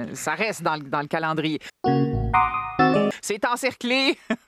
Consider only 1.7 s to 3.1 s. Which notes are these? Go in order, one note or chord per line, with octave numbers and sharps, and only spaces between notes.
C#3 A#3 F#4
A1
F#5 A#5 C6 D6 D#6
D#6
D#3 C4 F#4 E6 A6
G#3 D5